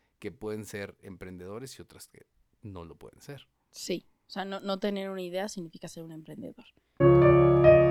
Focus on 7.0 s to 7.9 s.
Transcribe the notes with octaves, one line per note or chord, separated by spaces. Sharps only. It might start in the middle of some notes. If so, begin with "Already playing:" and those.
Already playing: C#2 C#3 F3 C#5
D5
D#5